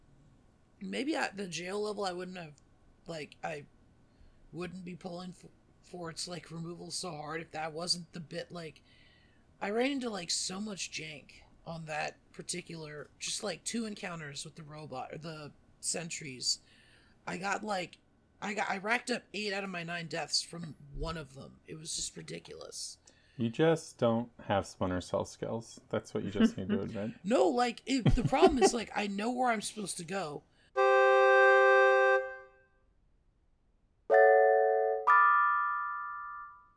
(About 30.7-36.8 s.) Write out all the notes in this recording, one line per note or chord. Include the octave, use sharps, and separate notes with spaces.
G4 C5
A4 C#5 E5 F#5 A6
B5 D6 D#6 F6 A6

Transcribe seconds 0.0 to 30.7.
maybe at the jail level, I wouldn't have, like, I wouldn't be pulling for, for its, like, removal so hard if that wasn't the bit, like, I ran into, like, so much jank on that particular, just, like, two encounters with the robot, or the sentries. I got, like, I got, I racked up eight out of my nine deaths from one of them. It was just ridiculous. You just don't have Splinter Cell skills. That's what you just need to admit. No, like it, the problem is like I know where I'm supposed to go,